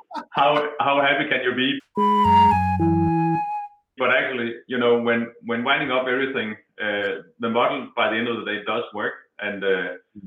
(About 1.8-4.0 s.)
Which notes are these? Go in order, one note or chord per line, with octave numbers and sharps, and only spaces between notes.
G#3 B5
F#2 A#5
F#2 G#5
E3 G#5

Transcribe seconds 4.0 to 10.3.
But actually, you know, when when winding up everything, uh, the model by the end of the day does work, and uh,